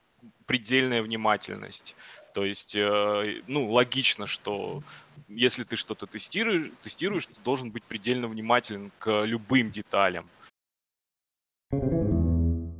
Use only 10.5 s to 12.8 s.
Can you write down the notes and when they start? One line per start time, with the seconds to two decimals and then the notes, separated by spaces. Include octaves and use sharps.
11.73 C#3
11.82 C3
11.92 E3
12.01 G#2
12.11 E2